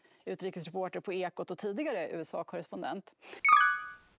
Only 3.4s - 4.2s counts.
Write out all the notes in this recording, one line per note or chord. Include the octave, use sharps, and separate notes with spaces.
D6 D#6 F#6 G#6 C#7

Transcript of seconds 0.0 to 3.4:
Utrikesreporter på Ekot och tidigare USA-korrespondent.